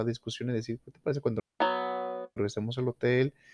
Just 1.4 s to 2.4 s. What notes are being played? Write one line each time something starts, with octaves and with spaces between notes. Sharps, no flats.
F#3 B3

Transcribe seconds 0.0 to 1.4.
discusión y decir, ¿qué te parece cuando